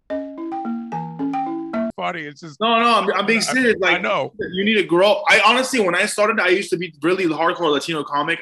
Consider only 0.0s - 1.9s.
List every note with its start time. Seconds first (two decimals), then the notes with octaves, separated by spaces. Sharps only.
0.10 C#4 D#5
0.38 E4
0.52 G5
0.65 A#3
0.92 E3 G#5
1.19 C#4
1.33 G5
1.46 E4
1.73 A#3 E5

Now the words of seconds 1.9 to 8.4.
funny. It's just no no I'm, I'm being serious. Like I know. you need to grow. I honestly, when I started, I used to be really hardcore Latino comic.